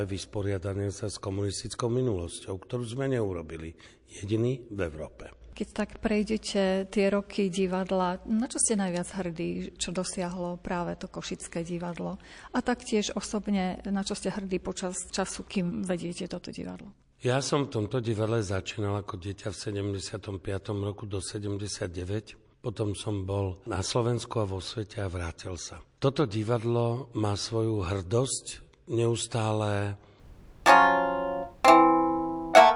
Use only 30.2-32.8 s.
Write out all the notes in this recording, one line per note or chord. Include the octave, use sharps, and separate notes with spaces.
F3 F#3 C#4 F4
E3 C4
A3 A#3 E5 F#5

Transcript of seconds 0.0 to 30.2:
vysporiadanie sa s komunistickou minulosťou, ktorú sme neurobili. Jediný v Európe. Keď tak prejdete tie roky divadla, na čo ste najviac hrdí, čo dosiahlo práve to Košické divadlo? A taktiež osobne, na čo ste hrdí počas času, kým vediete toto divadlo? Ja som v tomto divadle začínal ako dieťa v 75. roku do 79 potom som bol na Slovensku a vo svete a vrátil sa. Toto divadlo má svoju hrdosť, neustále